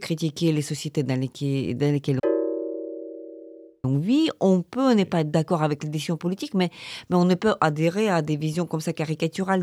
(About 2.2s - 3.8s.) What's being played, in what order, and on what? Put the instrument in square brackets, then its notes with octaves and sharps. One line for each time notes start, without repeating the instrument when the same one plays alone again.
[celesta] E4 F#4 G4 A#4 C#5 D5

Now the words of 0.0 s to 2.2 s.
critiquer les sociétés dans lesquelles, dans lesquelles